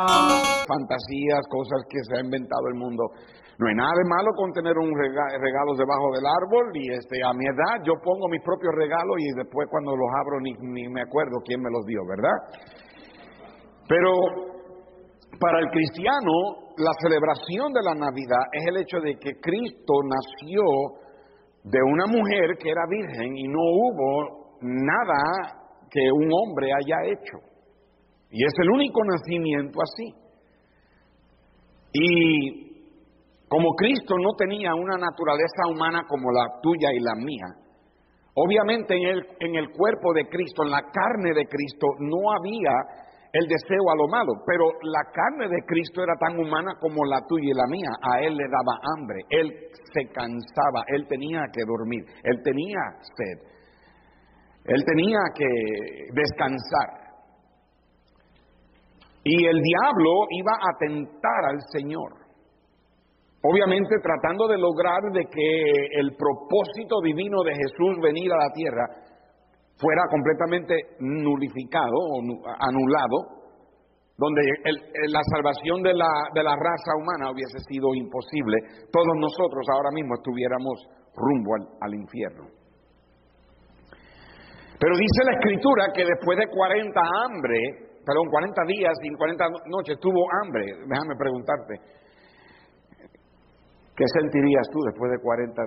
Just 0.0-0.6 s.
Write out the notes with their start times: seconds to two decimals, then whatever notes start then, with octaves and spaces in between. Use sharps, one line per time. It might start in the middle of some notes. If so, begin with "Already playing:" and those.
Already playing: F#3
0.08 F4
0.13 D4
0.29 C#4
0.44 C#4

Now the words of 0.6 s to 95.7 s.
fantasías, cosas que se ha inventado el mundo. No hay nada de malo con tener un regalo debajo del árbol y este, a mi edad yo pongo mis propios regalos y después cuando los abro ni, ni me acuerdo quién me los dio, ¿verdad? Pero para el cristiano la celebración de la Navidad es el hecho de que Cristo nació de una mujer que era virgen y no hubo nada que un hombre haya hecho. Y es el único nacimiento así. Y como Cristo no tenía una naturaleza humana como la tuya y la mía, obviamente en el, en el cuerpo de Cristo, en la carne de Cristo, no había el deseo a lo malo, pero la carne de Cristo era tan humana como la tuya y la mía. A él le daba hambre, él se cansaba, él tenía que dormir, él tenía sed, él tenía que descansar. Y el diablo iba a tentar al Señor. Obviamente tratando de lograr de que el propósito divino de Jesús venir a la tierra fuera completamente nulificado o anulado, donde la salvación de la, de la, raza humana hubiese sido imposible, todos nosotros ahora mismo estuviéramos rumbo al, al infierno. Pero dice la escritura que después de 40 hambre, perdón, 40 días y 40 noches tuvo hambre. Déjame preguntarte, ¿Qué sentirías tú después de 40